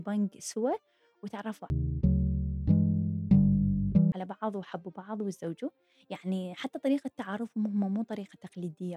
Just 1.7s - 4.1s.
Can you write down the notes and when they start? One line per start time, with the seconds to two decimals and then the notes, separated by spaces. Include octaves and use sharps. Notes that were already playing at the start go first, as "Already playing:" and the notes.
Already playing: D2 C3 D#3
2.03 D2 C#3 F#3
2.67 G2 E3 G#3
3.31 G#1 G2 D3 G3
3.95 E3 G3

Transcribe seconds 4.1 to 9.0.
على بعض وحبوا بعض وتزوجوا. يعني حتى طريقة تعارفهم هم مو طريقة تقليدية